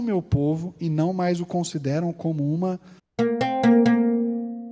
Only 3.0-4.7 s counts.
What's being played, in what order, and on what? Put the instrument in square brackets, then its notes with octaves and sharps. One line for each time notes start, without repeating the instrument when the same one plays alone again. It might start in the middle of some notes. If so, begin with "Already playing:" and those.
[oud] A#3
C4
A#3
A#3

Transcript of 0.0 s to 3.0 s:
meu povo e não mais o consideram como uma